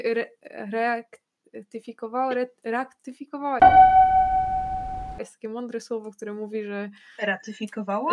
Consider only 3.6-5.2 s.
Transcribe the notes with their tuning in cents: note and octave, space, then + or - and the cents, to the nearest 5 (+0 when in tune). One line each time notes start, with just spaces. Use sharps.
F#5 +30